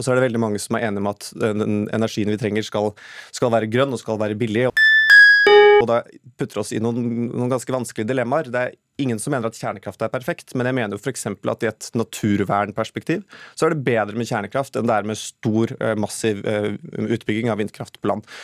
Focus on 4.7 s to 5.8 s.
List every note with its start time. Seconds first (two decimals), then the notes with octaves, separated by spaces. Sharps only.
4.77 A6
5.10 G#6
5.47 G#4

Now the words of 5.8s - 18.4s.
Og da putter oss i noen, noen ganske vanskelige dilemmaer. Det er ingen som mener at kjernekraft er perfekt, men jeg mener jo f.eks. at i et naturvernperspektiv så er det bedre med kjernekraft enn det er med stor, eh, massiv eh, utbygging av vindkraft på land.